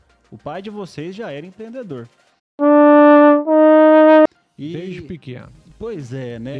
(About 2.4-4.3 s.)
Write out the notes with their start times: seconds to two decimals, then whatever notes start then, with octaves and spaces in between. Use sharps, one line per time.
2.62 D4
3.48 D#4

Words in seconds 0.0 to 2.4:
o pai de vocês já era empreendedor.